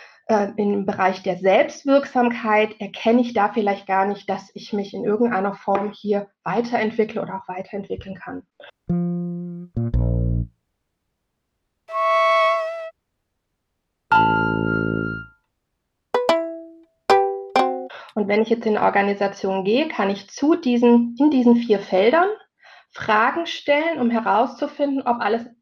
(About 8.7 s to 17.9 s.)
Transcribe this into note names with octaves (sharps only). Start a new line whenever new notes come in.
F3
A#2
A#1
E5 C#6
A1 A5 B5 F6
B4
E4
G4 B4
C4 F#4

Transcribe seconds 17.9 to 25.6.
Und wenn ich jetzt in eine Organisation gehe, kann ich zu diesen, in diesen vier Feldern Fragen stellen, um herauszufinden, ob alles